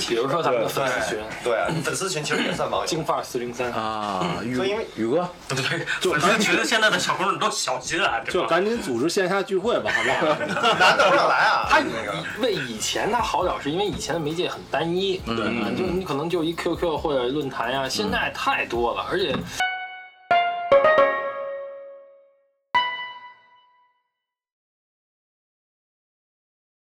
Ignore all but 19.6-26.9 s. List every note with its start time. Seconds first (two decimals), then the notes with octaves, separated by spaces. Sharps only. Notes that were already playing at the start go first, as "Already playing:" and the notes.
Already playing: F#5
20.31 F5
20.72 C#5
20.84 D#5
20.98 C#5
22.75 B5